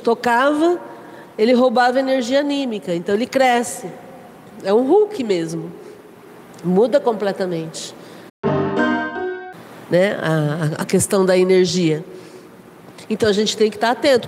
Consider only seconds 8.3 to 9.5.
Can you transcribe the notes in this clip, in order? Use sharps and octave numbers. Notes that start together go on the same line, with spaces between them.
G2 D3 A3 C4 D#4
B3 D#4 F5 A#5 C6 G6
F#4